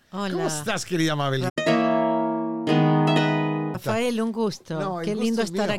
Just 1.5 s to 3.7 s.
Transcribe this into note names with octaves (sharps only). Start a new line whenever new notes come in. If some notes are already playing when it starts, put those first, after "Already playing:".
D#5
E3 A#3 C#5 E5
D#3 G#3 B3
E5
B4 D#5